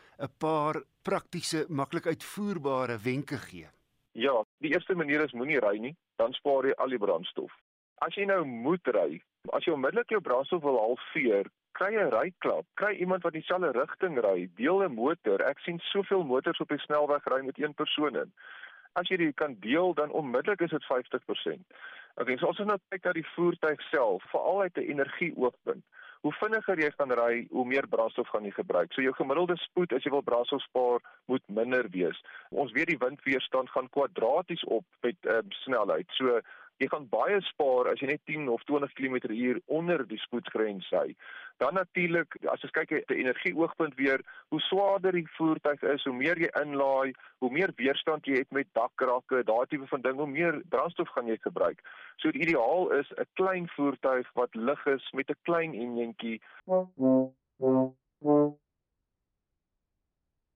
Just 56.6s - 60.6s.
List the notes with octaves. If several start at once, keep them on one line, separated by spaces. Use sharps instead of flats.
F#3
C3
C3
D3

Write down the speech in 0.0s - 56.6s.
'n paar praktiese, maklik uitvoerbare wenke gee? Ja, die eerste manier is moenie ry nie, dan spaar jy al die brandstof. As jy nou moet ry, as jy onmiddellik jou brandstof wil halveer, kry 'n ryklap, kry iemand wat dieselfde rigting ry, deel 'n motor. Ek sien soveel motors op die snelweg ry met een persoon in. As jy dit kan deel, dan onmiddellik is dit 50%. Okay, so as ons nou kyk na die voertuig self, veral uit 'n energieoogpunt, hoe vinniger jy gaan ry, hoe meer brandstof gaan jy gebruik. So jou gemiddelde spoed as jy wil brandstof spaar, moet minder wees. Ons weet die windweerstand gaan kwadraties op met uh, snelheid. So jy gaan baie spaar as jy net 10 of 20 km/h onder die spoedgrens ry. Dan natuurlik, as jy kyk uit 'n energieoogpunt weer, hoe swaarder die voertuig is, hoe meer jy inlaai, hoe meer weerstand jy het met dakrakke, daai tipe van ding, hoe meer brandstof gaan jy gebruik. So die ideaal is 'n klein voertuig wat lig is met 'n klein enjintjie